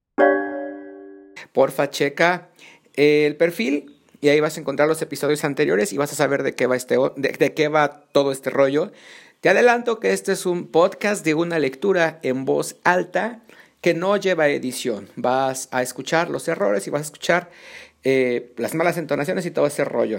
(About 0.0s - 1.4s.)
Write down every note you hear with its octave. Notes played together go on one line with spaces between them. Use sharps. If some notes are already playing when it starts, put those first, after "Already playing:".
D4 G4 C#5 D5 F5